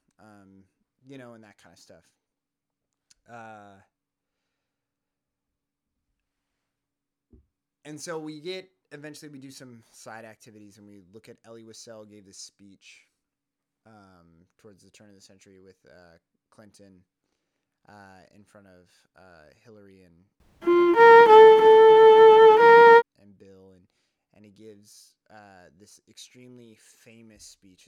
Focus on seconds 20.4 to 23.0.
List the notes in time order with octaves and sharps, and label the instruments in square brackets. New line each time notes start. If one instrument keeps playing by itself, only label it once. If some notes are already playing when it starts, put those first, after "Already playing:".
[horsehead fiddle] F4
A#4
A4
A4
A#4